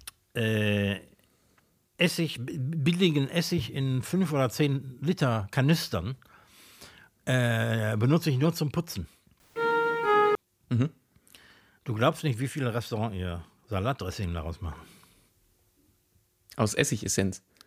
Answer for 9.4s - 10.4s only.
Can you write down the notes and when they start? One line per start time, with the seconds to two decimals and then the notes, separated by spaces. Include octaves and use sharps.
9.58 A#4
10.05 G#4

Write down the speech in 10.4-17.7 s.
Mhm. Du glaubst nicht, wie viele Restaurants ihr Salatdressing daraus machen. Aus Essigessenz?